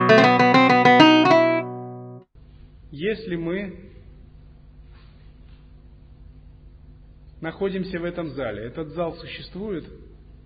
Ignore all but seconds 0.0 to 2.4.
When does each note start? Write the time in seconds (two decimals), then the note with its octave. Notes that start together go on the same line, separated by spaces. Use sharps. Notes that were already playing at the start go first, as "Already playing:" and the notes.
Already playing: B2 F#3
0.09 A3
0.18 C4
0.24 B3
0.39 B3
0.54 C4
0.69 B3
0.85 B3
1.00 D#4
1.25 F#4
1.30 E4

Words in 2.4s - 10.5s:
если мы находимся в этом зале, этот зал существует,